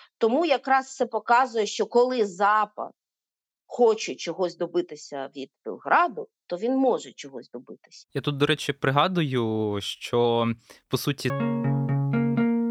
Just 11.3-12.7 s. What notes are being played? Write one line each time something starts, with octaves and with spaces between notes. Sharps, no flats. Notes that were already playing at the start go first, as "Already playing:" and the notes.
Already playing: C#3 C#5
A#3
C#3
C#3
A#3
A#3